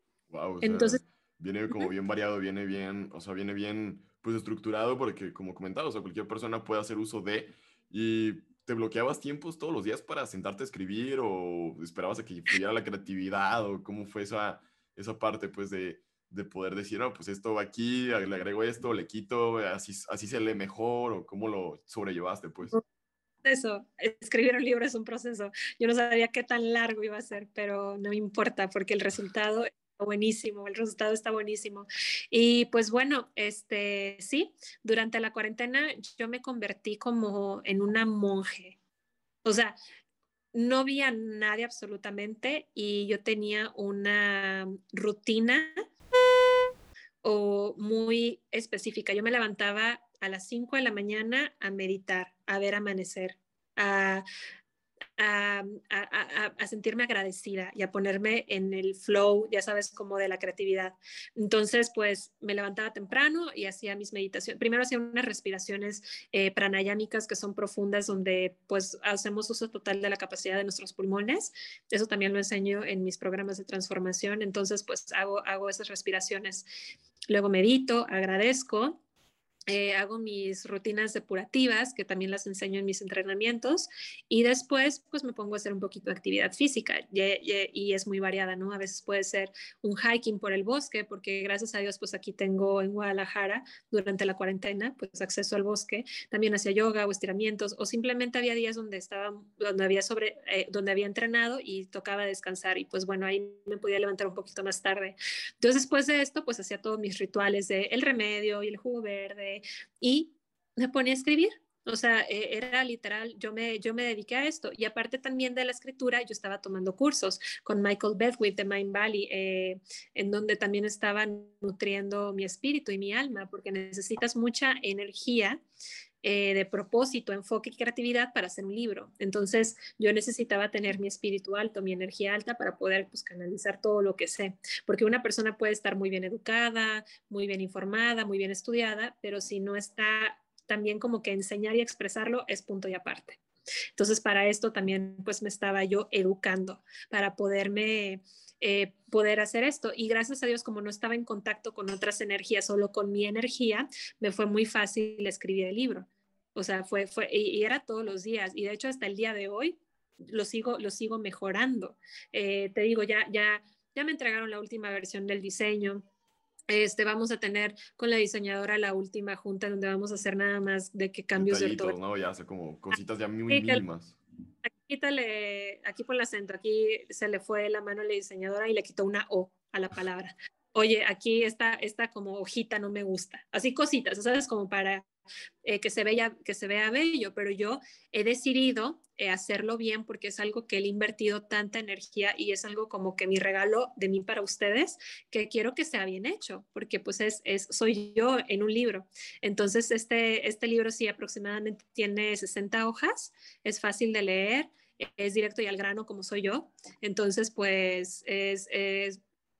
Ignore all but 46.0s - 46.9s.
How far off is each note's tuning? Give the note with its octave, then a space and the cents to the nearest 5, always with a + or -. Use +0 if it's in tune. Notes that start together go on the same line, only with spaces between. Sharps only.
B4 +35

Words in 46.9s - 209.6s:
o muy específica. Yo me levantaba a las 5 de la mañana a meditar, a ver amanecer, a, a, sentirme agradecida y a ponerme en el flow, ya sabes, como de la creatividad. Entonces, pues me levantaba temprano y hacía mis meditaciones. Primero hacía unas respiraciones eh, pranayámicas que son profundas, donde pues hacemos uso total de la capacidad de nuestros pulmones. Eso también lo enseño en mis programas de transformación. Entonces, pues hago, hago esas respiraciones. Luego medito, agradezco eh, hago mis rutinas depurativas, que también las enseño en mis entrenamientos, y después pues me pongo a hacer un poquito de actividad física y, es muy variada, ¿no? A veces puede ser un hiking por el bosque, porque gracias a Dios pues aquí tengo en Guadalajara durante la cuarentena pues acceso al bosque, también hacía yoga o estiramientos, o simplemente había días donde estaba, donde había sobre, eh, donde había entrenado y tocaba descansar y pues bueno, ahí me podía levantar un poquito más tarde. Entonces después de esto pues hacía todos mis rituales de el remedio y el jugo verde, y me ponía a escribir. O sea, e, era literal, yo me, yo me dediqué a esto. Y aparte también de la escritura, yo estaba tomando cursos con Michael Bedwick de Mind Valley, eh, en donde también estaba nutriendo mi espíritu y mi alma, porque necesitas mucha energía eh, de propósito, enfoque y creatividad para hacer un libro. Entonces yo necesitaba tener mi espíritu alto, mi energía alta para poder pues, canalizar todo lo que sé, porque una persona puede estar muy bien educada, muy bien informada, muy bien estudiada, pero si no está también como que enseñar y expresarlo es punto y aparte. Entonces, para esto también pues me estaba yo educando para poderme eh, poder hacer esto. Y gracias a Dios, como no estaba en contacto con otras energías, solo con mi energía, me fue muy fácil escribir el libro. O sea, fue, fue, y, era todos los días. Y de hecho, hasta el día de hoy lo sigo, lo sigo mejorando. Eh, te digo, ya, ya, ya me entregaron la última versión del diseño. Este, vamos a tener con la diseñadora la última junta donde vamos a hacer nada más de que cambios de todo. ¿no? Ya hace como cositas ya muy mínimas. Aquí, quítale, aquí por el acento, aquí se le fue la mano a la diseñadora y le quitó una O a la palabra. Oye, aquí esta, esta como hojita no me gusta. Así cositas, ¿sabes? Como para eh, que, se vea, que se vea bello, pero yo he decidido eh, hacerlo bien porque es algo que he invertido tanta energía y es algo como que mi regalo de mí para ustedes, que quiero que sea bien hecho, porque pues es, es soy yo en un libro. Entonces, este, este libro sí aproximadamente tiene 60 hojas, es fácil de leer, es directo y al grano como soy yo. Entonces, pues es, es,